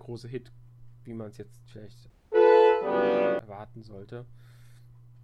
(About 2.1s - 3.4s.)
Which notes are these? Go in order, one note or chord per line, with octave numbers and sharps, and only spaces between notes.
F4 A4 B4
G1 C#3 F#3 G3 B3